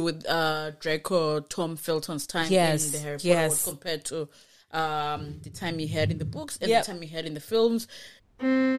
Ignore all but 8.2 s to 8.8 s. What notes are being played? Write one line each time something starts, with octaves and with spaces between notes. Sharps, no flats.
C4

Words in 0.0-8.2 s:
with uh Draco Tom Felton's time Yes, in the Harry Potter yes. compared to um the time he had in the books and Yep. the time he had in the films.